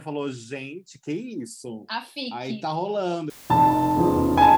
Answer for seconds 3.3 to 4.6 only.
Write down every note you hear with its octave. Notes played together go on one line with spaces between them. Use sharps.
F1 A5
E2 C#3 F3
G#5
A5